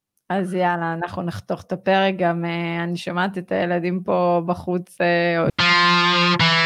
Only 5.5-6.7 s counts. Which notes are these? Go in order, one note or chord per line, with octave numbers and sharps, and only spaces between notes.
F3
E3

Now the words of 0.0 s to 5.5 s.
אז יאללה, אנחנו נחתוך את הפרק, גם אה, אני שומעת את הילדים פה בחוץ אה,